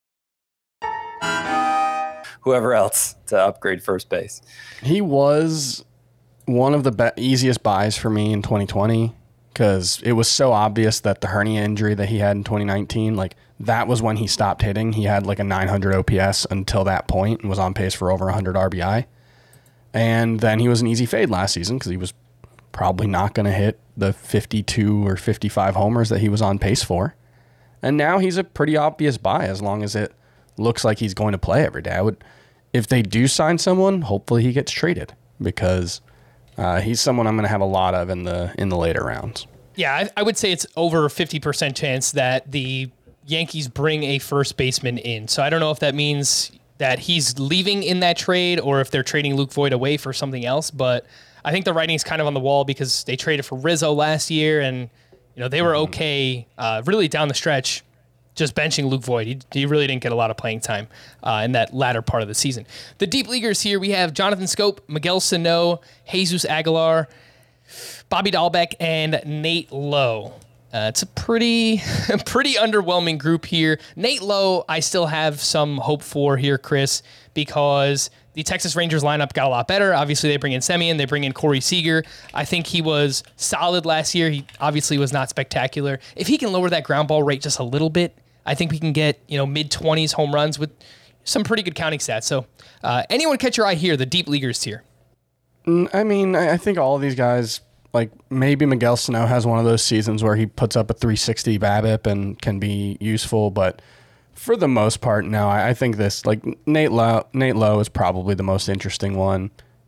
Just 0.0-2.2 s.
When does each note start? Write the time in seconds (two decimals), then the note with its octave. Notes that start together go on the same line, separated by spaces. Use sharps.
0.82 A4 A#5
1.22 E2 G#2 E5 B5 F6 G6
1.45 B3 D#4 D#5 G5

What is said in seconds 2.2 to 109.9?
whoever else to upgrade first base. He was one of the be- easiest buys for me in 2020 because it was so obvious that the hernia injury that he had in 2019, like that was when he stopped hitting. He had like a 900 OPS until that point and was on pace for over 100 RBI. And then he was an easy fade last season because he was probably not going to hit the 52 or 55 homers that he was on pace for. And now he's a pretty obvious buy as long as it looks like he's going to play every day. I would, if they do sign someone, hopefully he gets traded because uh, he's someone I'm going to have a lot of in the in the later rounds. Yeah, I, I would say it's over 50% chance that the Yankees bring a first baseman in. So I don't know if that means that he's leaving in that trade or if they're trading Luke Voit away for something else. But I think the writing's kind of on the wall because they traded for Rizzo last year and you know, they were mm-hmm. okay uh, really down the stretch just benching Luke Voit. He, he, really didn't get a lot of playing time uh, in that latter part of the season. The deep leaguers here we have Jonathan Schoop, Miguel Sano, Jesus Aguilar, Bobby Dalbec, and Nate Lowe. Uh, it's a pretty, pretty underwhelming group here. Nate Lowe, I still have some hope for here, Chris, because the Texas Rangers lineup got a lot better. Obviously, they bring in Semien, they bring in Corey Seager. I think he was solid last year. He obviously was not spectacular. If he can lower that ground ball rate just a little bit, I think we can get you know mid twenties home runs with some pretty good counting stats. So, uh, anyone catch your eye here? The deep leaguers here. Mm, I mean, I think all of these guys, like maybe Miguel Sano has one of those seasons where he puts up a 360 BABIP and can be useful, but for the most part, no. I, I think this like Nate Lowe. Nate Lowe is probably the most interesting one.